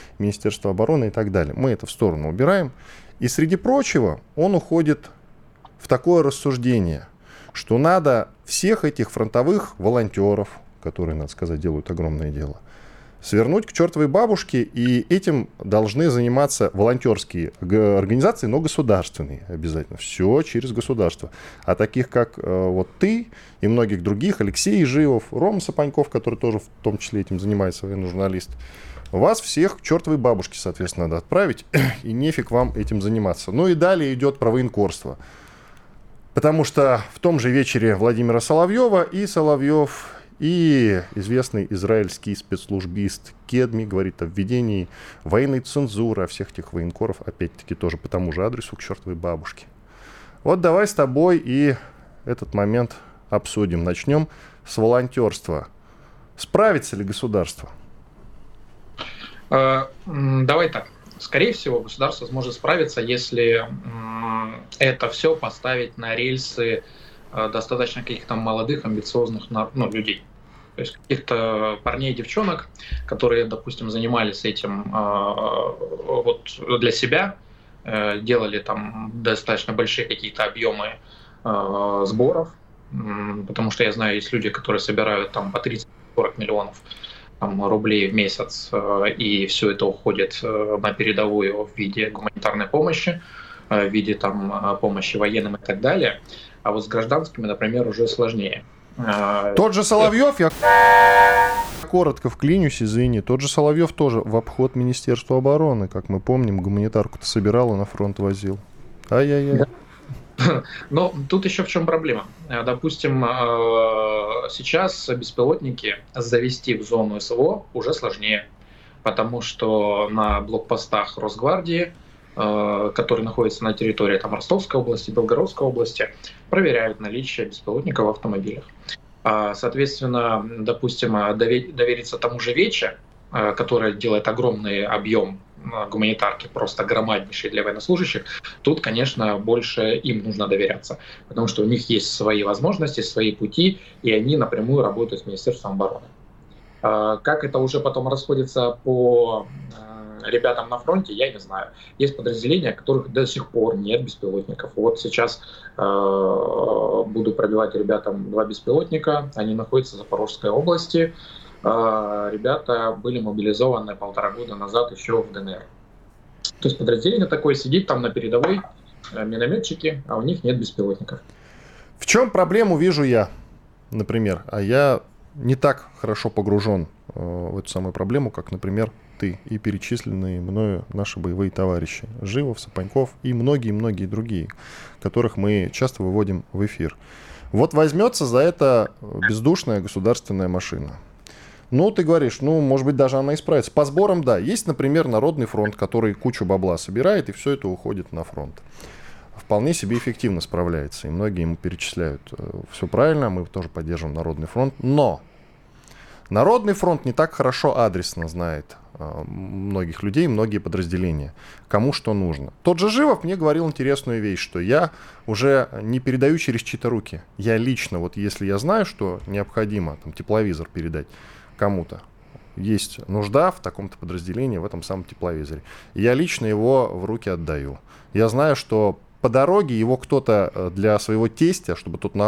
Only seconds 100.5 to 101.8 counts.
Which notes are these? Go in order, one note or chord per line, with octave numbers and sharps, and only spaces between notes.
B4 D5 F5 F#5 G#5 A#5